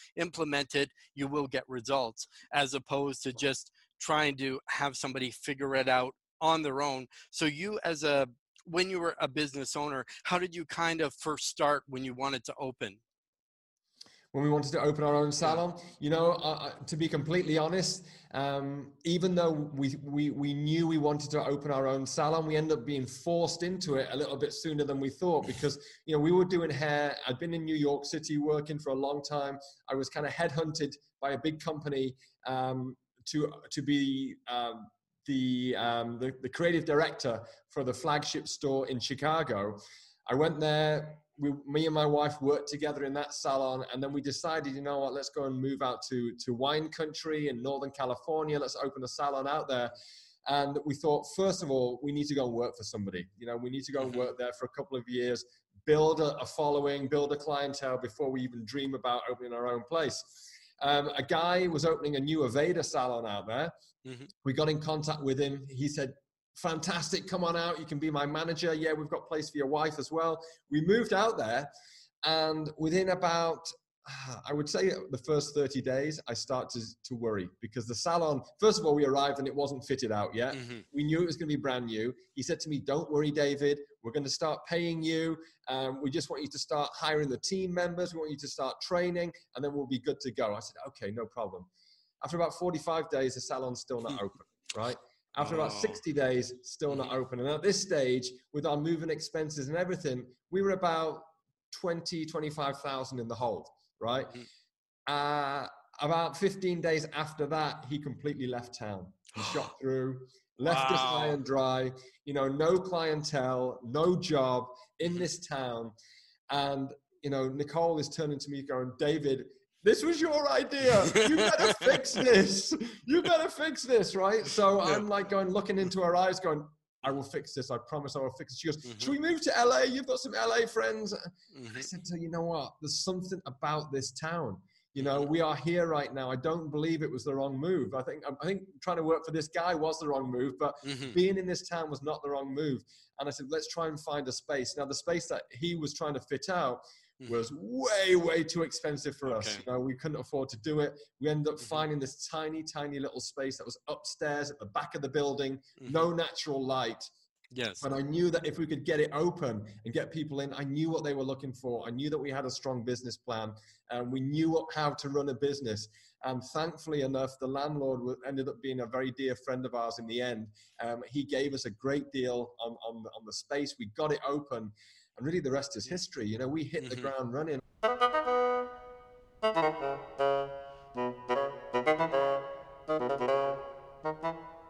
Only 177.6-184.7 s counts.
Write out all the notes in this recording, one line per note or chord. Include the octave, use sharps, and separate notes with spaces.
A3
B3
B3
D#4
B3
A3
E3
D#3
C#3
C#3
B2
B2
C#3
B2
D#3
E3
C#3
D#3
B2
C#3
B2
C#3
D#3
E3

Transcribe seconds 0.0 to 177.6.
Implement it. You will get results." As opposed to just trying to have somebody figure it out on their own. So you as a when you were a business owner, how did you kind of first start when you wanted to open? when we wanted to open our own salon. You know, uh, to be completely honest, um, even though we, we, we knew we wanted to open our own salon, we ended up being forced into it a little bit sooner than we thought because, you know, we were doing hair. I'd been in New York City working for a long time. I was kind of headhunted by a big company um, to, to be um, the, um, the, the creative director for the flagship store in Chicago. I went there. We, me and my wife worked together in that salon, and then we decided, you know what, let's go and move out to to wine country in Northern California. Let's open a salon out there. And we thought, first of all, we need to go and work for somebody. You know, we need to go and work there for a couple of years, build a, a following, build a clientele before we even dream about opening our own place. Um, a guy was opening a new Aveda salon out there. Mm-hmm. We got in contact with him. He said, Fantastic, come on out. You can be my manager. Yeah, we've got place for your wife as well. We moved out there, and within about I would say the first 30 days, I start to, to worry because the salon, first of all, we arrived and it wasn't fitted out yet. Mm-hmm. We knew it was going to be brand new. He said to me, Don't worry, David, we're going to start paying you. Um, we just want you to start hiring the team members. We want you to start training, and then we'll be good to go. I said, Okay, no problem. After about 45 days, the salon's still not open, right? After about 60 days, still not mm-hmm. open. And at this stage, with our moving expenses and everything, we were about 20, 25,000 in the hole right? Mm. Uh, about 15 days after that, he completely left town. He shot through, left wow. us high and dry. You know, no clientele, no job in this town. And, you know, Nicole is turning to me going, David, this was your idea. You better fix this. You better fix this, right? So yeah. I'm like going, looking into her eyes, going, I will fix this. I promise I will fix it. She goes, mm-hmm. Should we move to LA? You've got some LA friends. Mm-hmm. I said to her, You know what? There's something about this town. You know, we are here right now. I don't believe it was the wrong move. I think I think trying to work for this guy was the wrong move, but mm-hmm. being in this town was not the wrong move. And I said, let's try and find a space. Now, the space that he was trying to fit out Mm-hmm. Was way, way too expensive for us. Okay. You know, we couldn't afford to do it. We ended up mm-hmm. finding this tiny, tiny little space that was upstairs at the back of the building, mm-hmm. no natural light. Yes. And I knew that if we could get it open and get people in, I knew what they were looking for. I knew that we had a strong business plan and we knew how to run a business. And thankfully enough, the landlord ended up being a very dear friend of ours in the end. Um, he gave us a great deal on, on, on the space. We got it open and really the rest is history. You know, we hit the mm-hmm. ground running.